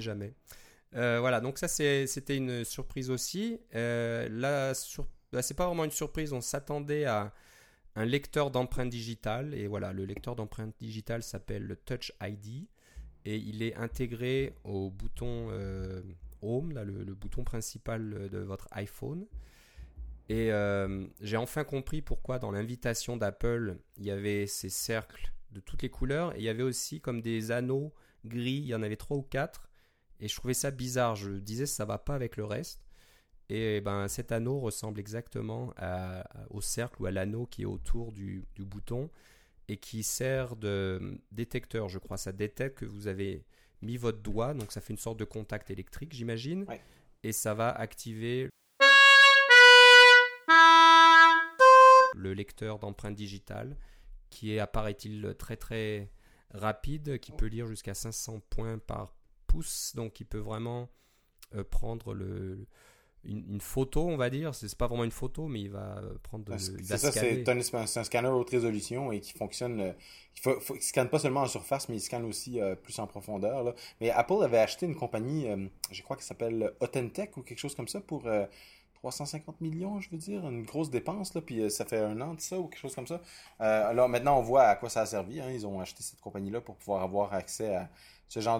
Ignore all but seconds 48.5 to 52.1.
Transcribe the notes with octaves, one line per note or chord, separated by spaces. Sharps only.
C#5
B4
E4
C5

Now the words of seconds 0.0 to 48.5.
jamais. voilà, donc ça c'était une surprise aussi. là, sur, bah, c'est pas vraiment une surprise. On s'attendait à un lecteur d'empreintes digitales et voilà, le lecteur d'empreintes digitales s'appelle le Touch ID et il est intégré au bouton Home, là, le bouton principal de votre iPhone. Et euh, j'ai enfin compris pourquoi dans l'invitation d'Apple, il y avait ces cercles de toutes les couleurs et il y avait aussi comme des anneaux gris, il y en avait trois ou quatre. Et je trouvais ça bizarre, je disais ça va pas avec le reste. Et ben cet anneau ressemble exactement au cercle ou à l'anneau qui est autour du, bouton et qui sert de détecteur, je crois. Ça détecte que vous avez mis votre doigt, donc ça fait une sorte de contact électrique, j'imagine et ça va activer